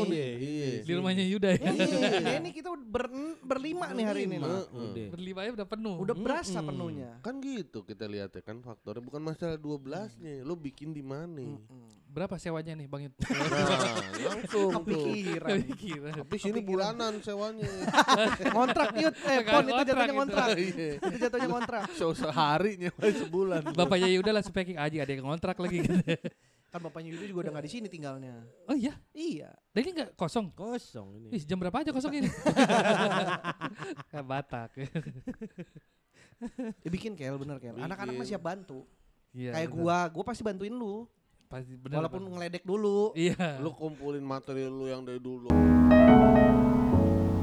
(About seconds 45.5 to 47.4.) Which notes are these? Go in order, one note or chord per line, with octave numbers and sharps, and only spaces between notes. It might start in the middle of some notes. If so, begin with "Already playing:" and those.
Already playing: E2 D#3 G#3 G#5
D#5
E5
C#2 B2 A3 F#5
E5
D#5
D#5
F#2 E3 A3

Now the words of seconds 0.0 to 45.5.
nih. Iya. Di rumahnya Yuda ya. Iya, ini kita ber, berlima nih hari ini. Berlima ya udah penuh. Udah berasa penuhnya. Kan gitu kita lihat ya kan faktornya bukan masalah 12-nya. Lu bikin di mana? Berapa sewanya nih Bang Yud? Nah, langsung. Kepikiran. Kira. Tapi sini bulanan sewanya. ngontrak yut, eh pon itu kontrak jatuhnya gitu. ngontrak. Iya. itu jatuhnya ngontrak. Show sehari nyewa sebulan. Bapaknya Yuda langsung packing aja ada yang kontrak lagi gitu. Kan bapaknya Yuda juga udah gak di sini tinggalnya. Oh iya. Iya. Dan ini nggak kosong. Kosong ini. Ih, jam berapa aja kosong ini? Kayak Batak. Ya, bikin Kel, bener Kel. Anak-anak mah siap bantu. Iya. Kayak bener. gua, gua pasti bantuin lu. Pasti bener. Walaupun Bang. ngeledek dulu. Iya. Lu kumpulin materi lu yang dari dulu